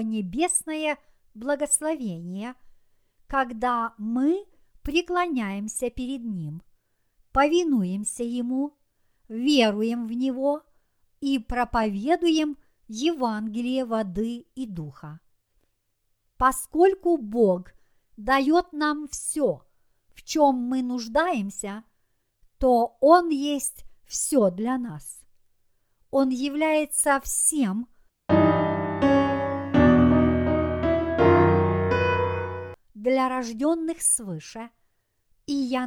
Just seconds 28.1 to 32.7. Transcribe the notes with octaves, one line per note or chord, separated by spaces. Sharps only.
G2 E3 D#4
C#4
E2 B2 D4
D#4
D#4
E4
F#2 D#3 F4
B4